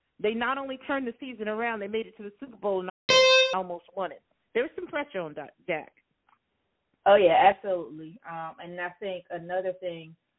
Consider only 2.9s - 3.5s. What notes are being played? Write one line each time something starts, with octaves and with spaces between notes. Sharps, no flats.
C5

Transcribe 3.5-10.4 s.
almost won it. There was some pressure on Dak. Oh yeah, absolutely. Um, and I think another thing